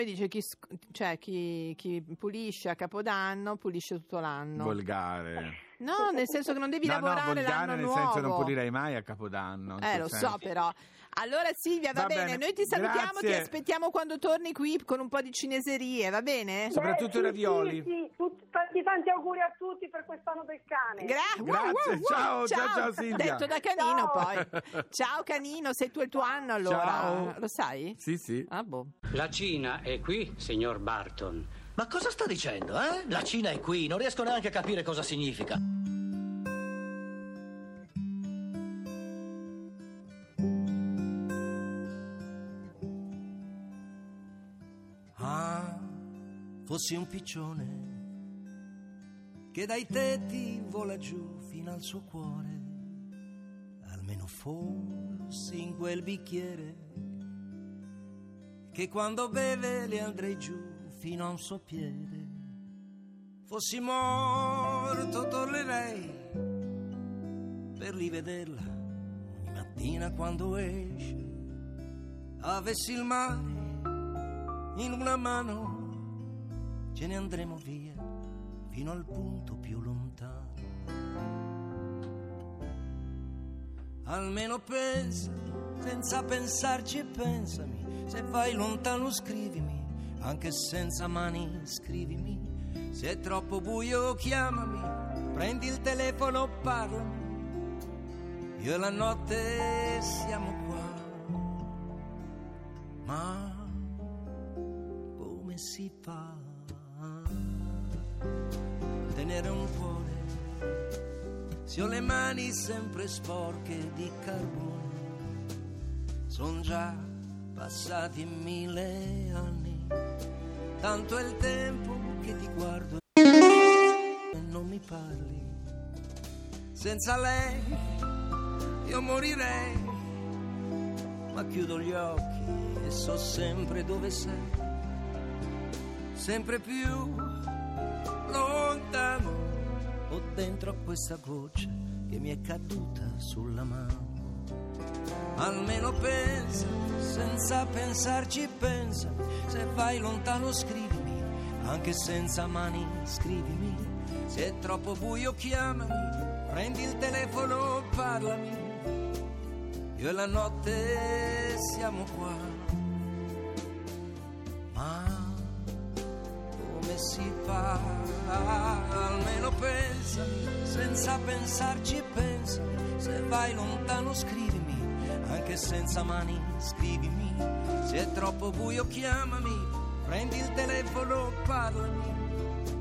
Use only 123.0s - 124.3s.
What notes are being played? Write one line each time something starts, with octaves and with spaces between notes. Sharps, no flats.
D#4
C#4
D#4
F#4
G4